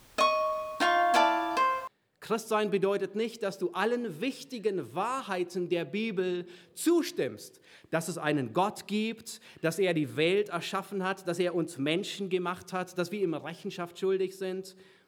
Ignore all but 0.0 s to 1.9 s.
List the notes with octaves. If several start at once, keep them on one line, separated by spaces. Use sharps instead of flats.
D#5 C#6
D#4 F4 F5 C#6
E4 D5 F5 A5
C5